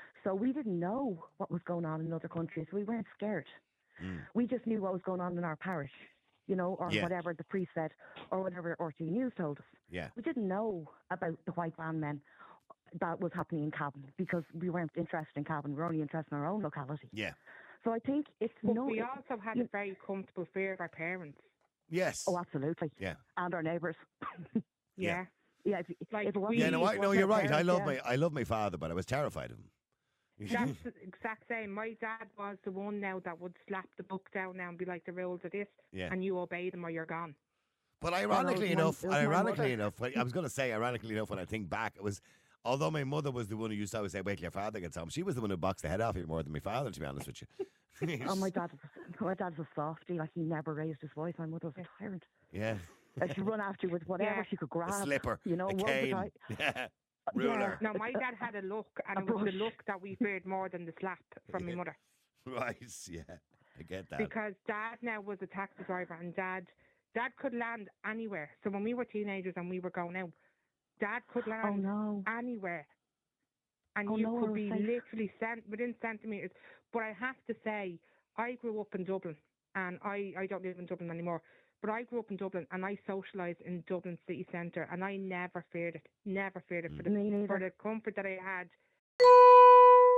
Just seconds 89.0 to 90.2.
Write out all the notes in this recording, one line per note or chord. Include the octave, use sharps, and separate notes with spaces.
B4 B5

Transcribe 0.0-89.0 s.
So we didn't know what was going on in other countries. We weren't scared. Mm. We just knew what was going on in our parish, you know, or Yeah. whatever the priest said, or whatever RTÉ News told us. Yeah, We didn't know about the white van men that was happening in Cavan because we weren't interested in Cavan. We were only interested in our own locality. yeah, So I think it's But no. we also had you- a very comfortable fear of our parents. yes, oh, absolutely. yeah, And our neighbours. Yeah. Yeah. yeah, if, Like, if it wasn't we- yeah. No, I, it no, you're our right. I love yeah. my I love my father, but I was terrified of him. That's the exact same. My dad was the one now that would slap the book down now and be like, the rules are this, Yeah. and you obey them or you're gone. But ironically enough, my ironically enough, I was going to say, ironically enough, when I think back, it was, although my mother was the one who used to always say, wait till your father gets home, she was the one who boxed the head off you more than my father, to be honest with you. Oh, my dad, my dad's a softie. Like he never raised his voice. My mother was a tyrant. Yeah. Like she'd run after you with whatever Yeah. she could grab. A slipper, you know, a what was cane, I- yeah, Yeah. ruler. No, my dad had a look, and it was the look that we feared more than the slap from Yeah. my mother. Right, yeah, I get that. Because dad now was a taxi driver, and dad, dad could land anywhere. So when we were teenagers and we were going out, dad could Oh land no. anywhere, and Oh, you no, could be safe. literally cent- within centimeters. But I have to say, I grew up in Dublin, and I I don't live in Dublin anymore. But I grew up in Dublin, and I socialised in Dublin city centre, and I never feared it. Never feared it for the for the comfort that I had,